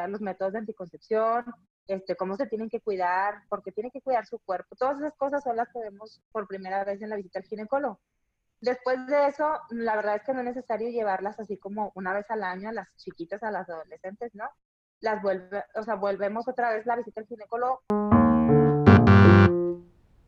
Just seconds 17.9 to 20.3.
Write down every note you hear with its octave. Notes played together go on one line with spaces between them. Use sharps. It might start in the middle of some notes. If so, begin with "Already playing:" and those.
Already playing: G#3
D#2
D3
A#1 G2
G2
F3